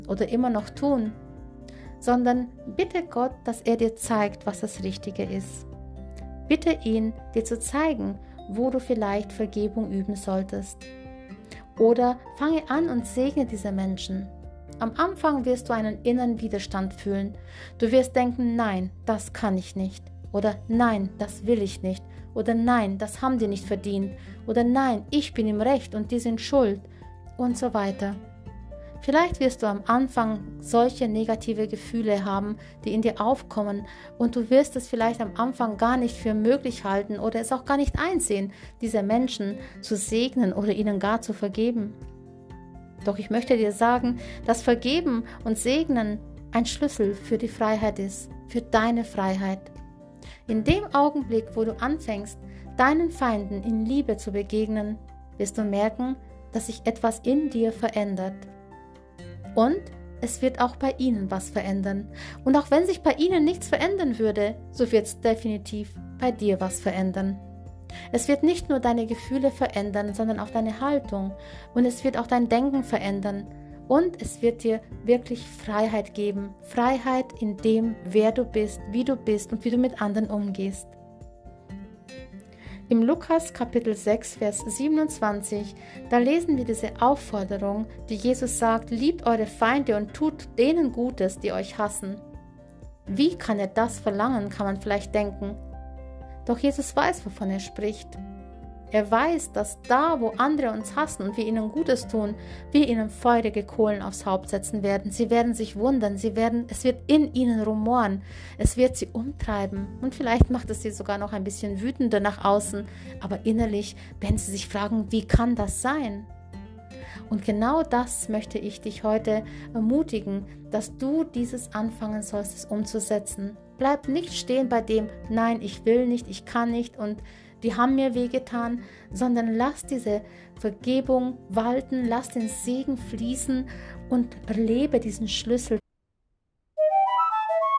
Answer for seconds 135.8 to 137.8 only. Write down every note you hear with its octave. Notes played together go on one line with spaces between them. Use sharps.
D#5
G5
B5
E6
A5
E5
C#6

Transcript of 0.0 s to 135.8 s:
oder immer noch tun, sondern bitte Gott, dass er dir zeigt, was das Richtige ist. Bitte ihn, dir zu zeigen, wo du vielleicht Vergebung üben solltest. Oder fange an und segne diese Menschen. Am Anfang wirst du einen inneren Widerstand fühlen. Du wirst denken, nein, das kann ich nicht. Oder nein, das will ich nicht. Oder nein, das haben die nicht verdient. Oder nein, ich bin im Recht und die sind schuld. Und so weiter. Vielleicht wirst du am Anfang solche negative Gefühle haben, die in dir aufkommen und du wirst es vielleicht am Anfang gar nicht für möglich halten oder es auch gar nicht einsehen, diese Menschen zu segnen oder ihnen gar zu vergeben. Doch ich möchte dir sagen, dass Vergeben und Segnen ein Schlüssel für die Freiheit ist, für deine Freiheit. In dem Augenblick, wo du anfängst, deinen Feinden in Liebe zu begegnen, wirst du merken, dass sich etwas in dir verändert. Und es wird auch bei ihnen was verändern. Und auch wenn sich bei ihnen nichts verändern würde, so wird es definitiv bei dir was verändern. Es wird nicht nur deine Gefühle verändern, sondern auch deine Haltung. Und es wird auch dein Denken verändern. Und es wird dir wirklich Freiheit geben. Freiheit in dem, wer du bist, wie du bist und wie du mit anderen umgehst. Im Lukas Kapitel 6, Vers 27, da lesen wir diese Aufforderung, die Jesus sagt, liebt eure Feinde und tut denen Gutes, die euch hassen. Wie kann er das verlangen, kann man vielleicht denken. Doch Jesus weiß, wovon er spricht. Er weiß, dass da, wo andere uns hassen und wir ihnen Gutes tun, wir ihnen feurige Kohlen aufs Haupt setzen werden. Sie werden sich wundern, sie werden, es wird in ihnen rumoren, es wird sie umtreiben und vielleicht macht es sie sogar noch ein bisschen wütender nach außen, aber innerlich werden sie sich fragen, wie kann das sein? Und genau das möchte ich dich heute ermutigen, dass du dieses anfangen sollst, es umzusetzen. Bleib nicht stehen bei dem, nein, ich will nicht, ich kann nicht und die haben mir wehgetan, sondern lass diese Vergebung walten, lass den Segen fließen und erlebe diesen Schlüssel